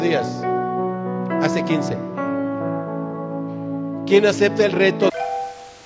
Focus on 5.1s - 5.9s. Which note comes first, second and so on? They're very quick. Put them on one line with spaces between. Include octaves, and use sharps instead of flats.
E5 B4 F5 G5